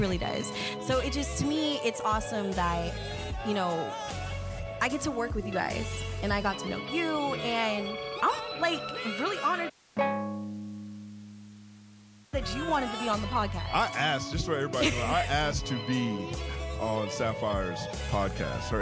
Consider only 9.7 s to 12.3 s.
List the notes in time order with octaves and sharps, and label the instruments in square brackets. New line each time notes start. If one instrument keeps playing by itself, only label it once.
[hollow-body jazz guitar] G#2 C#5 G#5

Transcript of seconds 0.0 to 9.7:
really does. So it just to me, it's awesome that you know I get to work with you guys, and I got to know you, and I'm like really honored